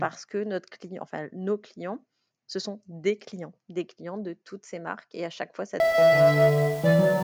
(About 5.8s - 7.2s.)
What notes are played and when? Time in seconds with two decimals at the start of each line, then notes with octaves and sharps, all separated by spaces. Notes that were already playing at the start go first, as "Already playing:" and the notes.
Already playing: E5
5.98 E3
6.12 D3
6.83 E3 D5
6.98 F#3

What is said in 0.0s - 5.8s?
Parce que notre client enfin, nos clients, ce sont des clients, des clients de toutes ces marques et à chaque fois, ça